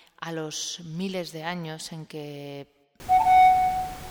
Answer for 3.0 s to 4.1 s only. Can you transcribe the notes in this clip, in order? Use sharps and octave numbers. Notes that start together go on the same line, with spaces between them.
F#5
A5
F#5